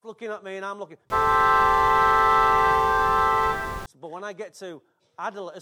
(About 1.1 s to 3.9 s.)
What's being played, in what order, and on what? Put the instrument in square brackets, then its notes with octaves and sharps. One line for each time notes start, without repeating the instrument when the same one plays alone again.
[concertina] G4 A4 C5 E5